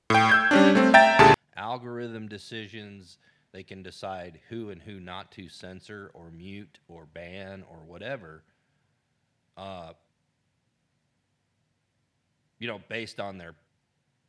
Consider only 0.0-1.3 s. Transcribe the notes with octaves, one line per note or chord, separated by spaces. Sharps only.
A2 G5
E6 G6 G#6
G3 C#4 D4
A3 C4
E5 G5 A#5 A6
C#2 A#2 D3 G4 G#4 A5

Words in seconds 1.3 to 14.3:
algorithm decisions. They can decide who and who not to censor or mute or ban or whatever. Uh, you know, based on their